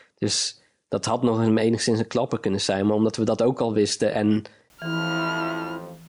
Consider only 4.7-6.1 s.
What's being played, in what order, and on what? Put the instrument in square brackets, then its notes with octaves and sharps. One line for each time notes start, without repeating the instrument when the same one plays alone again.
[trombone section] A1 F2 F3 [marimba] E3 [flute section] E4 [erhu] F6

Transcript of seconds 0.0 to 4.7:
Dus dat had nog eens enigszins een klapper kunnen zijn. Maar omdat we dat ook al wisten en